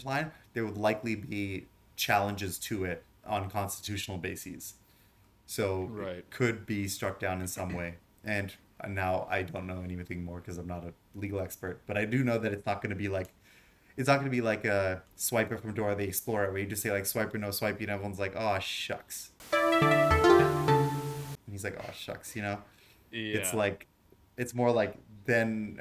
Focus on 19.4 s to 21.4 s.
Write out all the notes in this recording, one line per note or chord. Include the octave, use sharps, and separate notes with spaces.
E4 D5
E5
D3 D5
E5
E2 A4
F4
G4
D3
C#3 A4